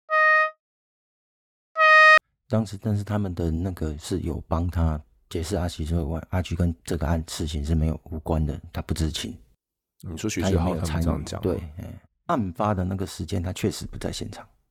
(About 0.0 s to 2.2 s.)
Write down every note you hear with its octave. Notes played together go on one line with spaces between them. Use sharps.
D#5
D#5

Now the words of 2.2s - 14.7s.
当时，但是他们的那个是有帮他解释阿奇说，阿奇跟这个案事情是没有无关的，他不知情。你说徐志豪他们这样讲？对，案发的那个时间他确实不在现场，